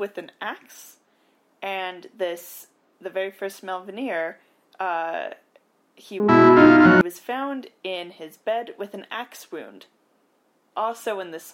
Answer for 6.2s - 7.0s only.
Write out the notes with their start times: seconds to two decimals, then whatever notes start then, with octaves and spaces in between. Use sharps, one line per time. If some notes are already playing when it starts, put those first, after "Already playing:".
Already playing: G#3
6.28 B2 E4
6.57 D#4 F4
6.80 F4
6.85 F#3 F#4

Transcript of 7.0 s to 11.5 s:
was found in his bed with an axe wound. Also in this